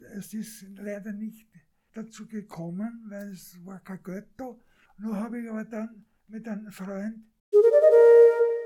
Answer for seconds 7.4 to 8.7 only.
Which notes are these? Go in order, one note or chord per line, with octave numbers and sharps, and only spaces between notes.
G#4
A#4
D5
D#5
A#4